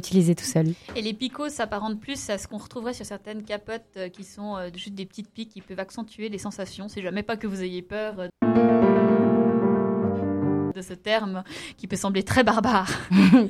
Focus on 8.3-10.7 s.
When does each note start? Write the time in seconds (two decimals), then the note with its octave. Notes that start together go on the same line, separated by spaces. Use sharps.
8.42 A#2 A3
8.55 A#3
8.69 A3
8.82 G3 A#3
8.96 A3
9.08 A#3
9.22 A#2 A3
9.35 A#3
9.49 A3
9.62 G3 A#3
9.75 A3
10.02 G2 A#3
10.22 D4
10.42 D3 G3 D4